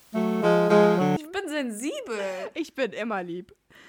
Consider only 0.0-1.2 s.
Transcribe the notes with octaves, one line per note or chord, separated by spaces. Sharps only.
F#3 A3
F3 G#3
F3 G#3
D3 F#3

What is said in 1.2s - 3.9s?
Ich bin sensibel. Ich bin immer lieb.